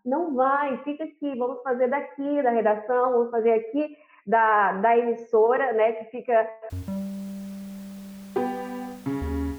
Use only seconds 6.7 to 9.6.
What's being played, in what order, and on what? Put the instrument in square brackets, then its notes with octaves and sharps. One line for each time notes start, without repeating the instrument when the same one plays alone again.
[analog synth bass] F#2
G3
[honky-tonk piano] B3 G4
C#3
[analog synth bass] D#2